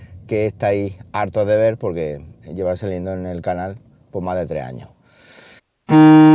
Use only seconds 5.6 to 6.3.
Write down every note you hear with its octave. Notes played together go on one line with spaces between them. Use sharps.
D#3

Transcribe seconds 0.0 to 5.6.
que estáis hartos de ver porque llevan saliendo en el canal por más de tres años.